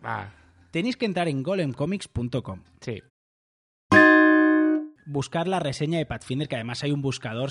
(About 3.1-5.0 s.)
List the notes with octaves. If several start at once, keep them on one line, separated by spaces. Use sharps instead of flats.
D#4 F#4 D5 C6 G#6 A6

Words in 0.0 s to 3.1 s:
Ah, Tenéis que entrar en golemcomics.com. Sí.